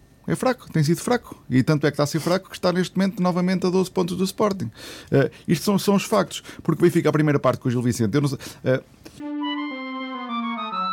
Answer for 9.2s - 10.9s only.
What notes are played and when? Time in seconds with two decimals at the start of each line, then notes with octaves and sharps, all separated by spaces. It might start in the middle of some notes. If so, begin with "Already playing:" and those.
Already playing: D4
9.41 B5
9.57 C6
9.71 C4
10.00 C4
10.15 B3
10.28 A#3 D6
10.42 C#6
10.57 A3 D#6
10.72 F#3 E6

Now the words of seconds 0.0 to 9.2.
É fraco, tem sido fraco. E tanto é que está a ser fraco que está neste momento novamente a 12 pontos do Sporting. Uh, isto são, são os factos. Porque o Benfica, a primeira parte com o Gil Vicente, não, uh,